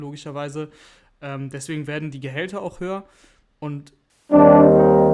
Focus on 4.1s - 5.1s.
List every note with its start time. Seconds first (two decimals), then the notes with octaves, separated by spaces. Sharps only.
4.31 D#2 D#3 G3 C4 D4
4.77 D#4